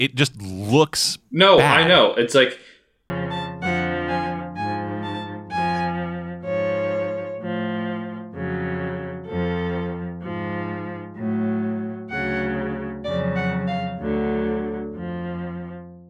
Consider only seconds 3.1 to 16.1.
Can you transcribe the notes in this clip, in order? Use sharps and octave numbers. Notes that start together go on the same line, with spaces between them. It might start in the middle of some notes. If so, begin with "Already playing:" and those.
Already playing: F2 C#3 F3
A5
F2 D3 F3 F#5
G#5
G#2 F3 G#5
A5
F2 F3 G#5
G#2 F3 C#5
A2 F3
F2 C#3 F#3
F2 F3 A4
G#2 F3
A2 F#3
D2 C#3 F#3 F#5
F2 C#3 F#3 D5
F#5
F5
D2 D3 F#3
F2 F3